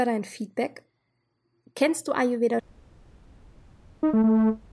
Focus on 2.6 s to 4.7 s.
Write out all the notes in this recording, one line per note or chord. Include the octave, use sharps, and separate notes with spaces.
D#4
A3
A3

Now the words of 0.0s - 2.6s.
dein Feedback Kennst du Ayurveda